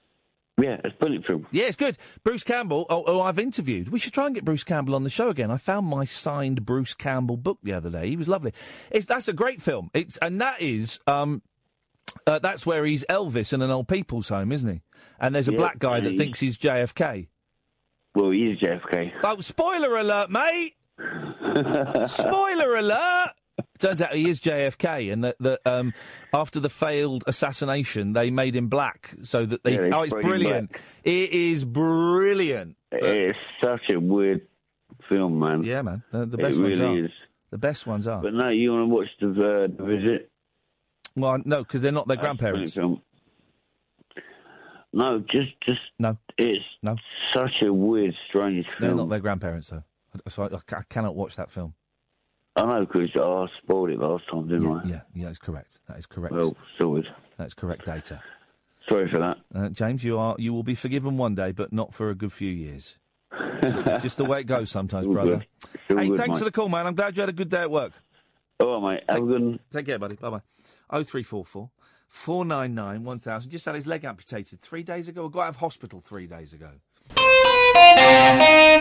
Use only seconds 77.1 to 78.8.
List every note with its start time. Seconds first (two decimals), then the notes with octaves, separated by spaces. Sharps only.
77.18 C5
77.45 B4
77.75 F4
77.97 C4 G4
78.40 D#4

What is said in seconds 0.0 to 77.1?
Yeah, it's a brilliant film. Yeah, it's good. Bruce Campbell, oh, oh, I've interviewed. We should try and get Bruce Campbell on the show again. I found my signed Bruce Campbell book the other day. He was lovely. It's, that's a great film. It's, and that is, um, uh, that's where he's Elvis in an old people's home, isn't he? And there's a Yeah, black guy that he- thinks he's JFK. Well, he is JFK. Oh, spoiler alert, mate! spoiler alert! Turns out he is JFK, and that, that um, after the failed assassination, they made him black so that they. Yeah, oh, it's brilliant! black. It is brilliant. It's such a weird film, man. Yeah, man. The, the It best ones really are. is. The best ones are. But no, you want to watch the, uh, the Visit? well, no, because they're not their That's grandparents. Film. No, just, just. No. It's no. such a weird, strange film. They're not their grandparents, though. So I I cannot watch that film. I know, because I spoiled it last time, didn't I? Yeah, yeah, that's correct. That is correct. Well, sorted. That's correct data. Sorry for that. Uh, James, you are you will be forgiven one day, but not for a good few years. just, just the way it goes sometimes, All brother. good. It's all Hey, good, thanks mate. for the call, man. I'm glad you had a good day at work. Right, mate. Have a good. Take care, buddy. Bye bye. Oh three four four four nine nine one thousand. Just had his leg amputated three days ago. Got out of hospital three days ago.